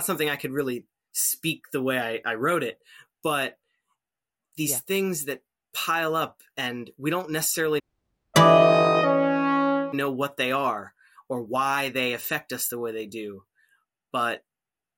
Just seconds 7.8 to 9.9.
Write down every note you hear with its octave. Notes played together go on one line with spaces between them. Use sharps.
G1 E3 D5 D#5
C#4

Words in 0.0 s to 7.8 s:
something I could really speak the way I, I wrote it, but these Yeah. things that pile up and we don't necessarily